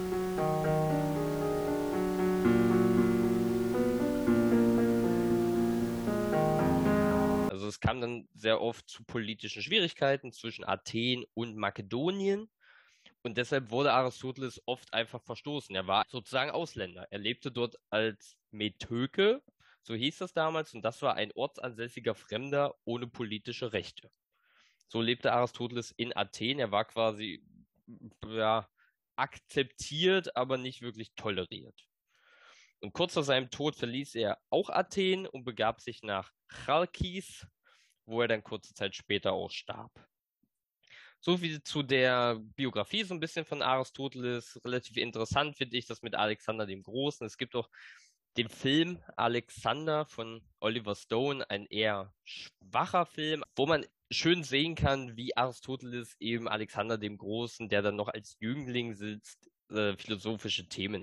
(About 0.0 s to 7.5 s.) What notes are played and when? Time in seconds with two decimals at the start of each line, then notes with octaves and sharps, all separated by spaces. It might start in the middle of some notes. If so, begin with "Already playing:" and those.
Already playing: F#3
0.12 F#3
0.38 D#3
0.64 D#3
0.90 D4
1.16 G#4
1.41 G#4
1.68 D4
1.93 F#3
2.19 F#3
2.44 A#2
2.70 F#3
2.97 A#2
3.23 F#3
3.49 F#3
3.74 B3
4.00 D4
4.27 A#2
4.52 A#3
4.78 A#3
5.04 F3
5.30 A#2
5.56 A#2
5.81 A#2
6.07 G#3
6.32 D#3
6.59 F2
6.85 G#3
7.11 F2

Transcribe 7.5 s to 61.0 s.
Also es kam dann sehr oft zu politischen Schwierigkeiten zwischen Athen und Makedonien. Und deshalb wurde Aristoteles oft einfach verstoßen. Er war sozusagen Ausländer. Er lebte dort als Metöke, so hieß das damals, und das war ein ortsansässiger Fremder ohne politische Rechte. So lebte Aristoteles in Athen. Er war quasi, ja, akzeptiert, aber nicht wirklich toleriert. Und kurz vor seinem Tod verließ er auch Athen und begab sich nach Chalkis, wo er dann kurze Zeit später auch starb. So viel zu der Biografie so ein bisschen von Aristoteles. Relativ interessant finde ich das mit Alexander dem Großen. Es gibt auch den Film Alexander von Oliver Stone, ein eher schwacher Film, wo man schön sehen kann, wie Aristoteles eben Alexander dem Großen, der dann noch als Jüngling sitzt, äh, philosophische Themen